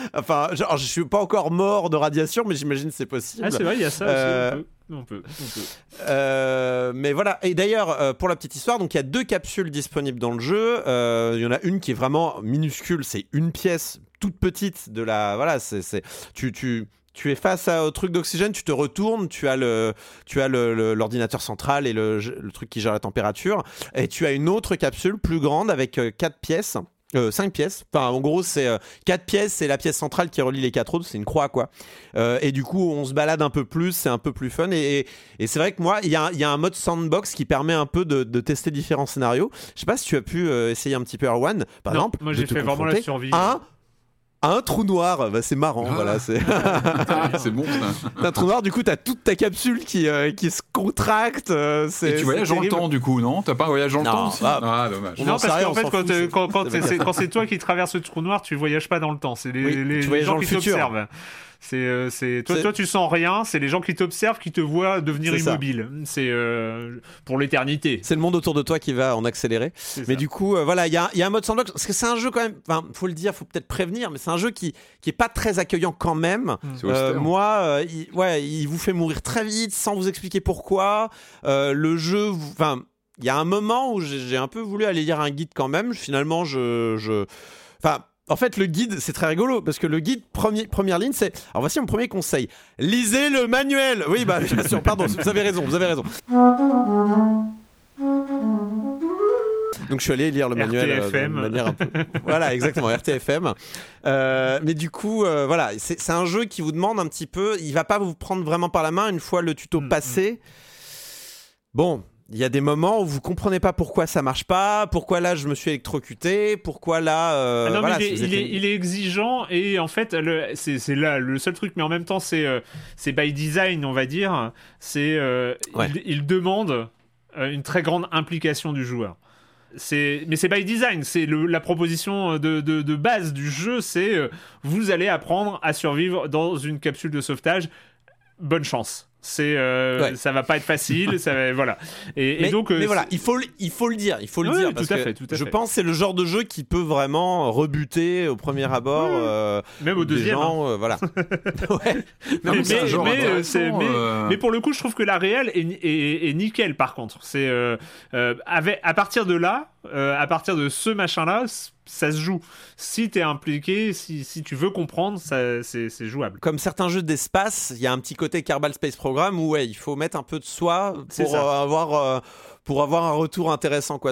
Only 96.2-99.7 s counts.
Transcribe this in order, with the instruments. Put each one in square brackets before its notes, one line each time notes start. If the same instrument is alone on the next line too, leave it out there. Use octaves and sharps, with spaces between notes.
[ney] B3
C#4
B3
G#3
G#3
A3
C#4
C#4
A3
G#3
A3
C#4
E4
F#4
G#4
B4
A4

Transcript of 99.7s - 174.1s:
Donc, je suis allé lire le manuel euh, de manière un peu. Voilà, exactement, RTFM. Euh, mais du coup, euh, voilà, c'est un jeu qui vous demande un petit peu. Il va pas vous prendre vraiment par la main une fois le tuto mm, passé. Mm. Bon, il y a des moments où vous comprenez pas pourquoi ça marche pas, pourquoi là je me suis électrocuté, pourquoi là. Euh, ah non, mais il, est, il, est, exigeant et en fait c'est là le seul truc, mais en même temps c'est euh, c'est by design on va dire. C'est euh, il, demande une très grande implication du joueur. Mais c'est by design, c'est la proposition de, de, de, base du jeu, c'est vous allez apprendre à survivre dans une capsule de sauvetage. Bonne chance. C'est, euh, ça va pas être facile, ça voilà. Et, donc, euh, mais voilà, il faut, il faut le dire, il faut le dire parce tout à fait, tout à je pense c'est le genre de jeu qui peut vraiment rebuter au premier abord, euh, même au deuxième. Gens, voilà. mais, pour le coup, je trouve que la réelle est, est, nickel. Par contre, c'est avec, à partir de là, à partir de ce machin-là ça se joue. Si tu es impliqué, si, si, tu veux comprendre, c'est jouable. Comme certains jeux d'espace, il y a un petit côté Kerbal Space Program où ouais, il faut mettre un peu de soi pour euh, avoir euh, pour avoir un retour intéressant quoi.